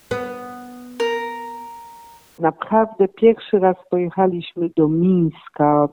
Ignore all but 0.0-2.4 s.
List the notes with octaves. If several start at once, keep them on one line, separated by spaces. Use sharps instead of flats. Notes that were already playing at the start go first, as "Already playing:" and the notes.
B3
A#4